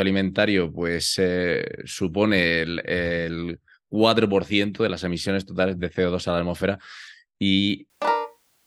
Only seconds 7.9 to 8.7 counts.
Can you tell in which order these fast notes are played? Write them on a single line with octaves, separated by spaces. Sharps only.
D4 B4 A#4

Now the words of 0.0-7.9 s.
alimentario pues eh, supone el, el 4% de las emisiones totales de CO2 a la atmósfera y